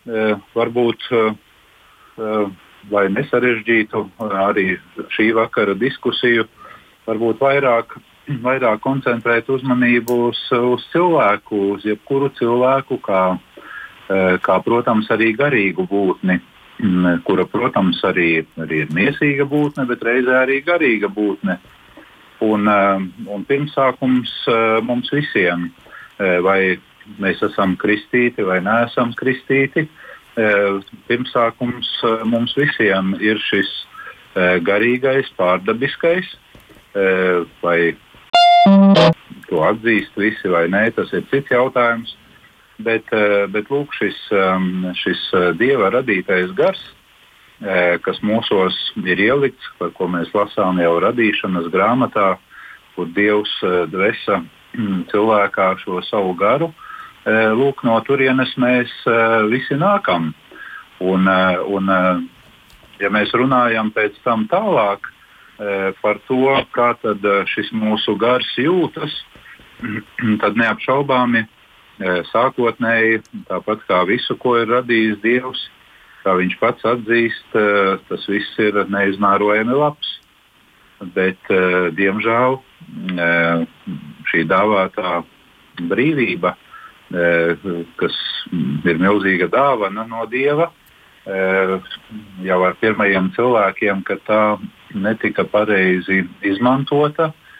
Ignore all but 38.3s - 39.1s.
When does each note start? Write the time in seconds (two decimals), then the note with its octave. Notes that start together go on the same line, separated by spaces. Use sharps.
38.35 F5
38.66 G3
38.96 E3 B4 C5 D#5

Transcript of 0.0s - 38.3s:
varbūt, lai nesarežģītu arī šī vakara diskusiju, varbūt vairāk, vairāk koncentrēt uzmanību uz, uz cilvēku, uz jebkuru cilvēku, kā, kā protams, arī garīgu būtni kura, protams, arī, arī ir miesīga būtne, bet reizē arī garīga būtne. Un, eh, un pirmsākums eh, mums visiem, eh, vai mēs esam kristīti vai neesam kristīti. Pirmsākums mums visiem ir šis garīgais, pārdabiskais, vai